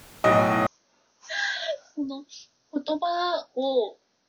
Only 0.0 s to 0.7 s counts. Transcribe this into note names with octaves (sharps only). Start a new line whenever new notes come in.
B1 A2 F#3 D#5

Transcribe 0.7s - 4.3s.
その言葉を、